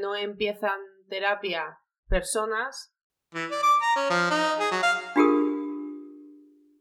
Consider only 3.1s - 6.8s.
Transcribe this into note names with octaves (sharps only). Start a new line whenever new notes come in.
E3
D5
D6
A#5
C#4
F3
D#4
G#4
F#3
F5
D4 F4 G4 G#4 A#4 D#6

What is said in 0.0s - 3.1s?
no empiezan terapia personas